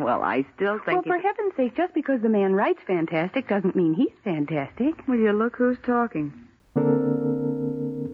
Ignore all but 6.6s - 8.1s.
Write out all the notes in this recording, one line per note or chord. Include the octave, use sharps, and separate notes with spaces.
D3 A#3 C4 D4 A4 A#4